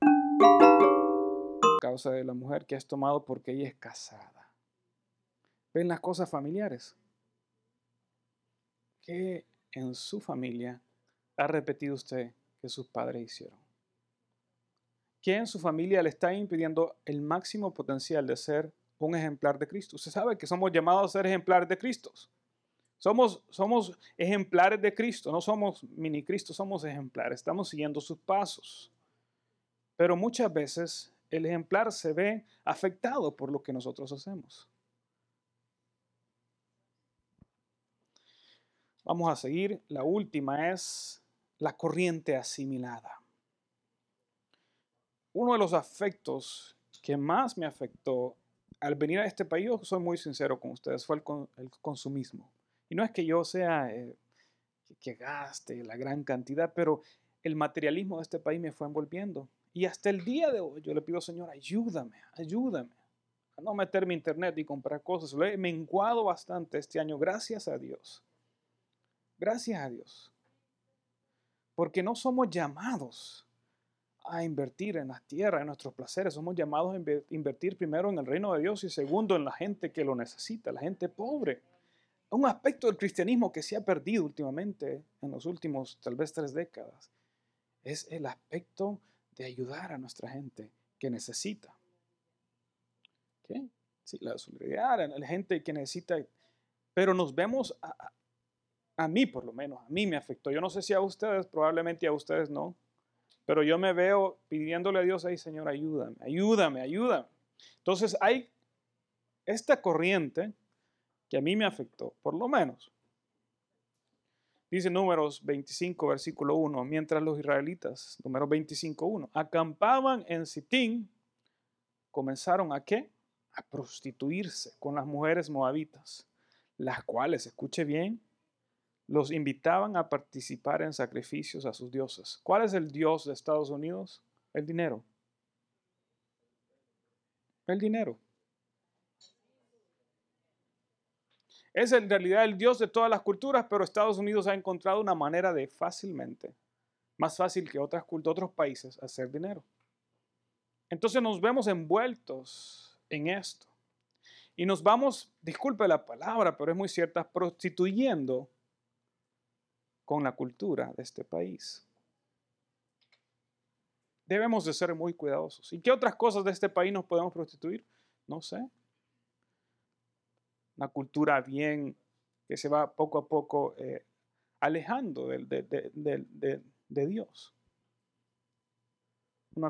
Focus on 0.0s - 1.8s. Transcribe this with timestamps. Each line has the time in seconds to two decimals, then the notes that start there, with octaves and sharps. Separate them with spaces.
0.02 C#4 D4
0.40 G4 G#4 F5 B5
0.60 D#4 G4 B4 F5 A#5 B5
0.80 G4 G#4 C#5
1.63 A#4 C6 D#6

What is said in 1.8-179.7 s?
causa de la mujer que has tomado porque ella es casada. ¿Ven las cosas familiares? ¿Qué en su familia ha repetido usted que sus padres hicieron? ¿Qué en su familia le está impidiendo el máximo potencial de ser un ejemplar de Cristo. Usted sabe que somos llamados a ser ejemplares de Cristo. Somos, somos ejemplares de Cristo, no somos mini Cristo, somos ejemplares, estamos siguiendo sus pasos. Pero muchas veces el ejemplar se ve afectado por lo que nosotros hacemos. Vamos a seguir. La última es la corriente asimilada. Uno de los afectos que más me afectó al venir a este país, soy muy sincero con ustedes, fue el, consumismo. Y no es que yo sea eh, que, gaste la gran cantidad, pero el materialismo de este país me fue envolviendo. Y hasta el día de hoy yo le pido, Señor, ayúdame, ayúdame a no meterme internet y comprar cosas. Lo he menguado bastante este año, gracias a Dios. Gracias a Dios. Porque no somos llamados a invertir en las tierras, en nuestros placeres. Somos llamados a invertir primero en el reino de Dios y segundo en la gente que lo necesita, la gente pobre. Un aspecto del cristianismo que se ha perdido últimamente en los últimos tal vez tres décadas es el aspecto de ayudar a nuestra gente que necesita. ¿Qué? Sí, la solidaridad, la gente que necesita. Pero nos vemos, a, a mí por lo menos, a mí me afectó. Yo no sé si a ustedes, probablemente a ustedes no pero yo me veo pidiéndole a Dios ahí, Señor, ayúdame, ayúdame, ayúdame. Entonces hay esta corriente que a mí me afectó, por lo menos. Dice números 25, versículo 1, mientras los israelitas, números 25, 1, acampaban en Sitín, comenzaron a qué? A prostituirse con las mujeres moabitas, las cuales, escuche bien, los invitaban a participar en sacrificios a sus dioses. ¿Cuál es el dios de Estados Unidos? El dinero. El dinero. Es en realidad el dios de todas las culturas, pero Estados Unidos ha encontrado una manera de fácilmente, más fácil que otras, otros países, hacer dinero. Entonces nos vemos envueltos en esto. Y nos vamos, disculpe la palabra, pero es muy cierta, prostituyendo con la cultura de este país. Debemos de ser muy cuidadosos. ¿Y qué otras cosas de este país nos podemos prostituir? No sé. Una cultura bien que se va poco a poco eh, alejando de, Dios. Una